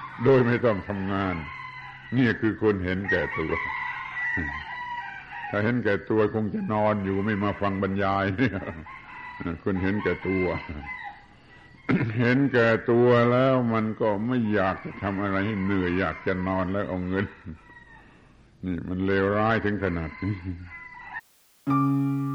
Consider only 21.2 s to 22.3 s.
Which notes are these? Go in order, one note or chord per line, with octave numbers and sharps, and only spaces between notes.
C#3 D6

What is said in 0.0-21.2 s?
โดยไม่ต้องทำงานนี่คือคนเห็นแก่ตัวถ้าเห็นแก่ตัวคงจะนอนอยู่ไม่มาฟังบรรยายเนี่ยคนเห็นแก่ตัวเห็นแก่ตัวแล้วมันก็ไม่อยากจะทำอะไรให้เหนื่อยอยากจะนอนแล้วเอาเงินนี่มันเลวร้ายถึงขนาดนี้